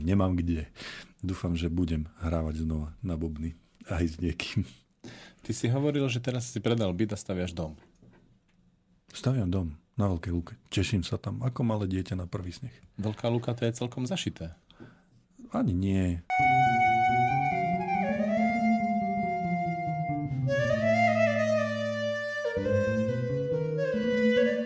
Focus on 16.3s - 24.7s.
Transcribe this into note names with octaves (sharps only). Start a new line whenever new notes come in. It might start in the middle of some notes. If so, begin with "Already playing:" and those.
Already playing: F#5
C#3
C3
A#2
A#2
B2
C#3 G5
F#5
F#3 F5
F3
F#3
G#5
G5
G3 F#5
C#5
A3
D5
G#3 D#5
E5
A3 F5
A#3
A3
G#3 F5
G3
G3
F#3
F3
E3
D#3
D3
B2
C3
C3
B2 C#5
D5
A#2
A2 D#5
E5
F5
D#5
E5
D5
D#5
D5
A#4
G2 B4
G#2 C5
A2
B2 B4
C#3
D#3 A#4
C#5
C5
A3 B4
A#3
A3
A#3 C#5
D5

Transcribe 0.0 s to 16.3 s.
Nemám kde. Dúfam, že budem hrávať znova na bubny aj s niekým. Ty si hovoril, že teraz si predal byt a staviaš dom. Staviam dom na Veľkej lúke. Teším sa tam, ako malé dieťa na prvý sneh. Veľká lúka to je celkom zašité. Ani nie.